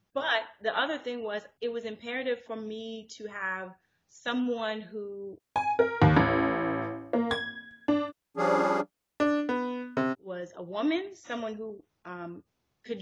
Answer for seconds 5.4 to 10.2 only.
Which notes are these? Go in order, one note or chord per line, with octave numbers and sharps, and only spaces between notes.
G#5
A#4
D#2
A1
A#3
G#6
D4
F3 G3 C#4 D4 G#4
D4
B3
C3